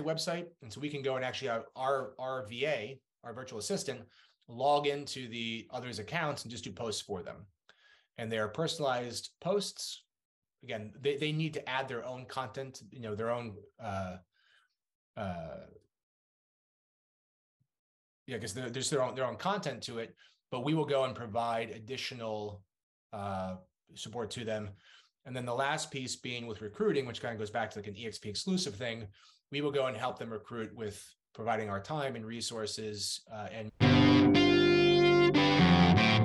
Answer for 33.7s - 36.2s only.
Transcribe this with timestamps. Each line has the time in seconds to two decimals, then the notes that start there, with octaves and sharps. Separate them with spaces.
33.81 G1 B2 C4
34.35 F4
35.35 D4 B4
35.59 F2 F#3
35.97 A2 C5